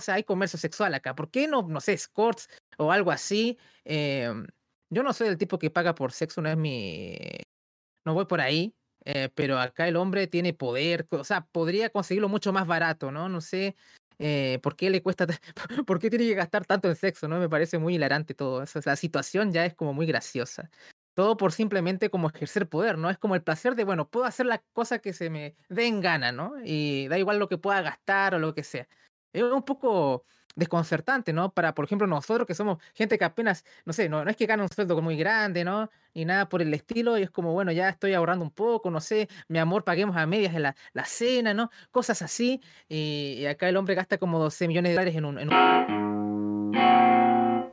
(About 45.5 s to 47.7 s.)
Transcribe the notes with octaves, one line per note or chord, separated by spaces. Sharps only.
C4 F4 F#4 G#4 A#4
G#2
A#2 C4 F#4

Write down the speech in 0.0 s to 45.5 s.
O sea, hay comercio sexual acá. ¿Por qué no, no sé, escorts o algo así? Eh, yo no soy el tipo que paga por sexo, no es mi. No voy por ahí. Eh, pero acá el hombre tiene poder, o sea, podría conseguirlo mucho más barato, ¿no? No sé eh, por qué le cuesta, por qué tiene que gastar tanto en sexo, ¿no? Me parece muy hilarante todo eso. La situación ya es como muy graciosa. Todo por simplemente como ejercer poder, ¿no? Es como el placer de, bueno, puedo hacer la cosa que se me dé en gana, ¿no? Y da igual lo que pueda gastar o lo que sea. Es un poco desconcertante, ¿no? Para, por ejemplo, nosotros que somos gente que apenas, no sé, no, no es que gane un sueldo muy grande, ¿no? Ni nada por el estilo, y es como, bueno, ya estoy ahorrando un poco, no sé, mi amor, paguemos a medias la, la cena, ¿no? Cosas así, y, acá el hombre gasta como 12 millones de dólares en un, en